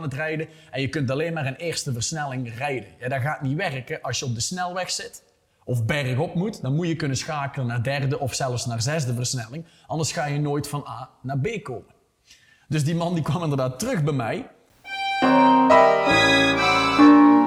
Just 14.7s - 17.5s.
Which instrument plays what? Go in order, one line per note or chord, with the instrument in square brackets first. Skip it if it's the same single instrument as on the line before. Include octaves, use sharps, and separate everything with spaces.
[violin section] G5
[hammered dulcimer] D#3 F#3 [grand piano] C4
[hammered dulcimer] G3 [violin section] A#4 [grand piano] D#5 E5 B5
[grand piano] A1 C#4 [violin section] D#6 G#6 B6
[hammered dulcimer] C5 B5 [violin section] F#5 D6 E6
[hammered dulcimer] A#2 [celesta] D4 C#6 [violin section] A#4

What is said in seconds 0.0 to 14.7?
het rijden en je kunt alleen maar een eerste versnelling rijden. Ja, dat gaat niet werken als je op de snelweg zit of bergop moet. Dan moet je kunnen schakelen naar derde of zelfs naar zesde versnelling. Anders ga je nooit van A naar B komen. Dus die man die kwam inderdaad terug bij mij